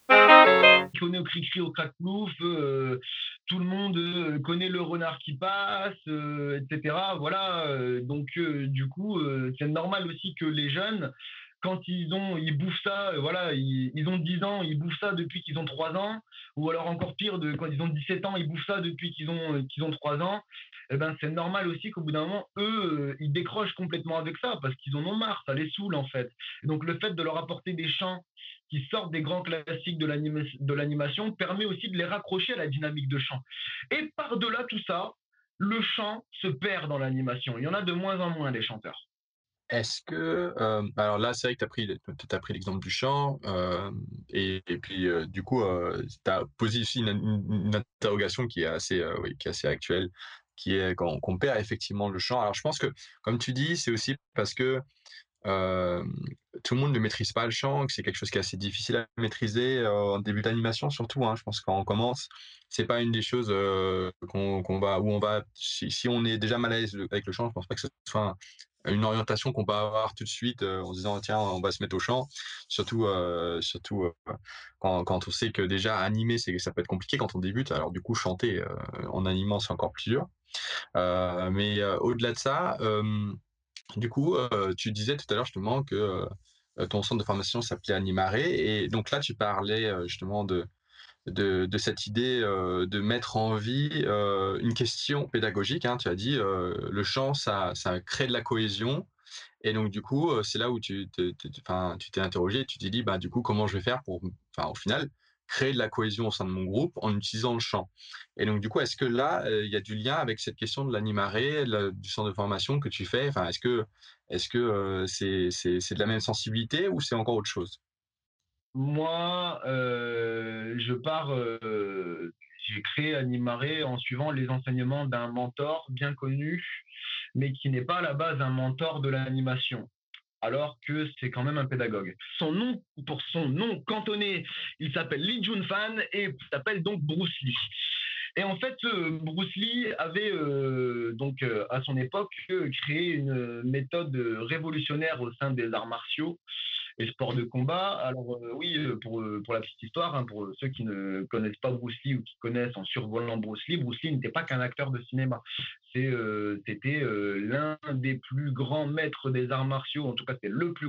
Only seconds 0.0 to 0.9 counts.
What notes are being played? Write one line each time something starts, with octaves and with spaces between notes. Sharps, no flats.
G#3 C4
C4 D#4
F#2 C#3 F#3 A4 C#5
C5 D#5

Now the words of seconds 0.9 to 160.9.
connaît au cri-cri au crack-plouf, euh, tout le monde connaît le renard qui passe, etc. Voilà, donc du coup, c'est normal aussi que les jeunes quand ils ont, ils bouffent ça, voilà, ils, ils, ont 10 ans, ils bouffent ça depuis qu'ils ont 3 ans, ou alors encore pire, de, quand ils ont 17 ans, ils bouffent ça depuis qu'ils ont, qu'ils ont 3 ans eh ben, c'est normal aussi qu'au bout d'un moment, eux, euh, ils décrochent complètement avec ça parce qu'ils en ont marre, ça les saoule en fait. Donc le fait de leur apporter des chants qui sortent des grands classiques de l'animation permet aussi de les raccrocher à la dynamique de chant. Et par-delà tout ça, le chant se perd dans l'animation. Il y en a de moins en moins des chanteurs. Est-ce que, euh, alors là, c'est vrai que tu as pris, pris l'exemple du chant, euh, et, puis du coup, tu as posé aussi une, interrogation qui est assez, oui, qui est assez actuelle qui est qu'on perd effectivement le chant. Alors je pense que, comme tu dis, c'est aussi parce que euh, tout le monde ne maîtrise pas le chant, que c'est quelque chose qui est assez difficile à maîtriser euh, en début d'animation surtout. Hein, je pense quand on commence, c'est pas une des choses euh, qu'on va où on va. Si, on est déjà mal à l'aise avec le chant, je pense pas que ce soit une orientation qu'on peut avoir tout de suite en se disant tiens on va se mettre au chant. Surtout surtout quand, quand on sait que déjà animer c'est ça peut être compliqué quand on débute. Alors du coup chanter en animant c'est encore plus dur. Euh, mais euh, au-delà de ça, euh, du coup, tu disais tout à l'heure justement que ton centre de formation s'appelait Animaré. Et donc là, tu parlais justement de, cette idée de mettre en vie une question pédagogique. Hein. tu as dit, le chant, ça, crée de la cohésion. Et donc, du coup, c'est là où tu t'es interrogé, tu t'es dit, bah, du coup, comment je vais faire pour, au final, créer de la cohésion au sein de mon groupe en utilisant le chant. Et donc, du coup, est-ce que là, euh, il y a du lien avec cette question de l'animaré, du centre de formation que tu fais? Enfin, est-ce que est-ce que euh, c'est c'est de la même sensibilité ou c'est encore autre chose? Moi, euh, je pars. j'ai créé Animaré en suivant les enseignements d'un mentor bien connu, mais qui n'est pas à la base un mentor de l'animation alors que c'est quand même un pédagogue. Son nom, pour son nom cantonné, il s'appelle Lee Jun Fan et s'appelle donc Bruce Lee. Et en fait, euh, Bruce Lee avait euh, donc euh, à son époque créé une méthode révolutionnaire au sein des arts martiaux et sports de combat. Alors oui, pour, pour la petite histoire, hein, pour ceux qui ne connaissent pas Bruce Lee ou qui connaissent en survolant Bruce Lee, Bruce Lee n'était pas qu'un acteur de cinéma. C'était l'un des plus grands maîtres des arts martiaux, en tout cas c'est le plus